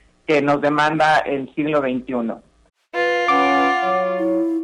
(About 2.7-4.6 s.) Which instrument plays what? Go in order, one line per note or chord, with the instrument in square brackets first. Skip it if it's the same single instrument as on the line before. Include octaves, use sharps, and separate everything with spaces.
[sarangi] F4 [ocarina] B4
[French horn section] C#4 B4 [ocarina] F#5 [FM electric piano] D6
[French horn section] F#3 C#5
[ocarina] E4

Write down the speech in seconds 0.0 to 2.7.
que nos demanda el siglo XXI.